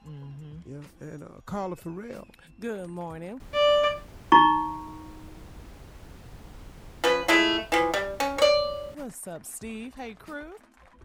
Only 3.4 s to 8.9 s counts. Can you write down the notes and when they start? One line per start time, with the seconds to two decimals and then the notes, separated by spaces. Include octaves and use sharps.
3.54 D5
4.32 D#4 A#5 C#6
7.04 F3 C#4 B4
7.28 G#3 A3 E4 F4
7.72 E3 F3
7.94 G3
8.20 C#4
8.38 C#5 D5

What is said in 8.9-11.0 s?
What's up, Steve? Hey, crew.